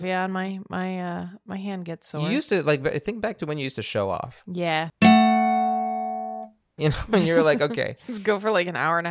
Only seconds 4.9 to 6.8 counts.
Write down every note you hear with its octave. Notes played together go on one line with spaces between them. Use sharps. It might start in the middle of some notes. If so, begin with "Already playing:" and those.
A3 F#5